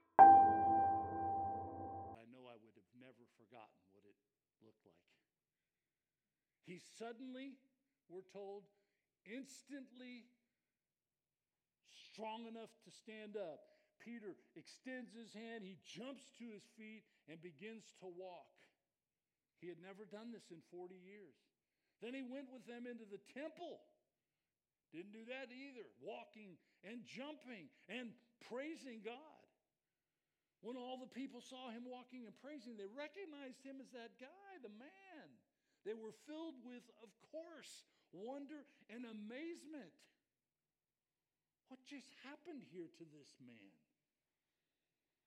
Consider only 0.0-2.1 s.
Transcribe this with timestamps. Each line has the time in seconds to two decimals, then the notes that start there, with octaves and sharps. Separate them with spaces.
0.19 G5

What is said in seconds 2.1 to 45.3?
I know I would have never forgotten what it looked like. He suddenly, we're told, instantly strong enough to stand up. Peter extends his hand, he jumps to his feet, and begins to walk. He had never done this in 40 years. Then he went with them into the temple. Didn't do that either, walking and jumping and praising God. When all the people saw him walking and praising, they recognized him as that guy, the man. They were filled with, of course, wonder and amazement. What just happened here to this man?